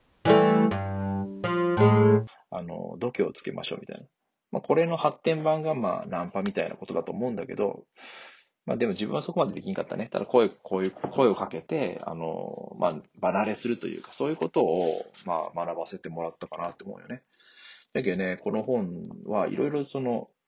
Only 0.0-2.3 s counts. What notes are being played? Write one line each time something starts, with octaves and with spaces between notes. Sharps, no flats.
E3 G3 A3
G2
F3
A2 G#3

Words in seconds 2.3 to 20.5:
あの、度胸をつけましょうみたいな。まあこれの発展版がまあナンパみたいなことだと思うんだけど、まあでも自分はそこまでできんかったね。ただ声、こういう声をかけて、あの、まあ離れするというか、そういうことをまあ学ばせてもらったかなって思うよね。だけどね、この本はいろいろその、